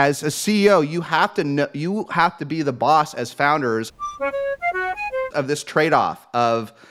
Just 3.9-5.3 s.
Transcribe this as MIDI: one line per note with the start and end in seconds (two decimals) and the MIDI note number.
3.99 4.14 86
4.18 4.28 61
4.32 4.53 73
4.60 4.70 77
4.73 4.95 66
4.95 5.07 80
5.11 5.25 72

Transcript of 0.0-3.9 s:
as a CEO, you have to know, you have to be the boss as founders